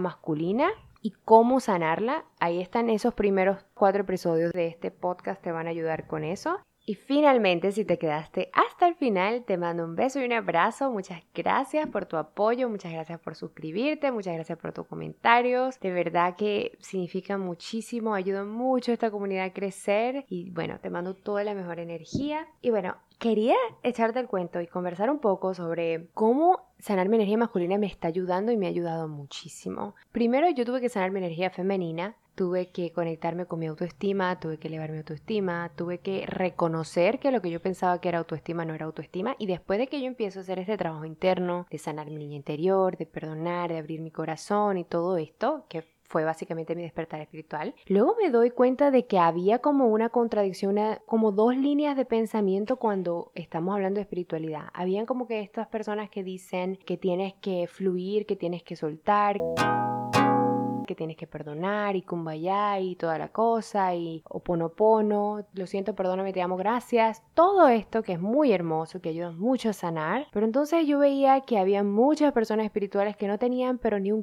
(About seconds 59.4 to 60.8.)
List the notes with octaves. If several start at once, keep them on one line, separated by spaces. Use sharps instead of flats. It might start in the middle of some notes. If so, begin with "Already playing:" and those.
Already playing: E2 E3
B2 G#3 D#4
B2 G#3 C#4 G4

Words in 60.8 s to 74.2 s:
que tienes que perdonar y kumbaya y toda la cosa y oponopono, lo siento, perdóname, te amo, gracias. Todo esto que es muy hermoso, que ayuda mucho a sanar. Pero entonces yo veía que había muchas personas espirituales que no tenían pero ni un